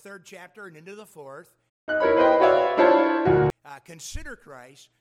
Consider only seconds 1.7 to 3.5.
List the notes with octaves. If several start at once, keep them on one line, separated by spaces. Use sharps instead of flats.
D#4 F#6
E4 A#4 C#5 B5
B4 C5 D#5 G5
F#4 B4 C#5 D5 E5 F5
D4 E4 F4 C5 C#5 A5
D2 A#2 F#4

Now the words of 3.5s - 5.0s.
Uh, consider Christ,